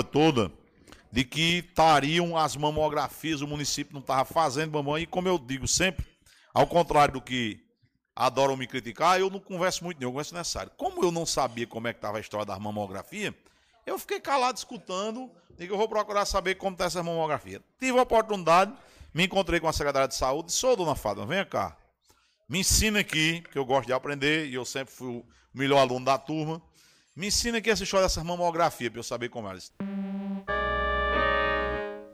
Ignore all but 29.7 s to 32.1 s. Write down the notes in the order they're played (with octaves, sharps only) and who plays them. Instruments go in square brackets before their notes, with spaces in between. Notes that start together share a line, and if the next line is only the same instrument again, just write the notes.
[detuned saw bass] G3
[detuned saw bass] B1 [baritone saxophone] G#3 [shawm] D5
[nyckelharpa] D#4 C#5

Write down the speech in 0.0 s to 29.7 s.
toda, de que estariam as mamografias, o município não estava fazendo mamãe, e como eu digo sempre, ao contrário do que adoram me criticar, eu não converso muito, nem eu converso necessário. Como eu não sabia como é que estava a história das mamografias, eu fiquei calado escutando, e eu vou procurar saber como está essa mamografia. Tive a oportunidade, me encontrei com a secretária de saúde, sou dona Fátima, venha cá. Me ensina aqui, que eu gosto de aprender, e eu sempre fui o melhor aluno da turma. Me ensina aqui essa história dessas mamografias, para eu saber como é. Disse,